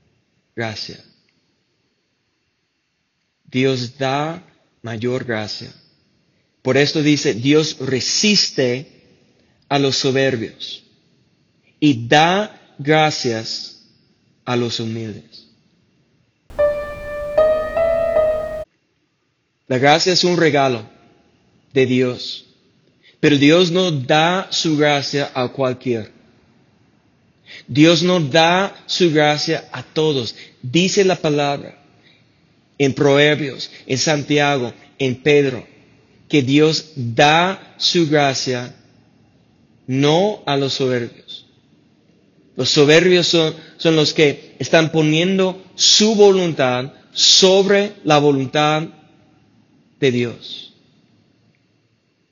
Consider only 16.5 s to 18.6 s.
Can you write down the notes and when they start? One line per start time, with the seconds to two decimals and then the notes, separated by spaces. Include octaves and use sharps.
16.59 D5
17.38 D#5
17.77 E5
18.16 D#5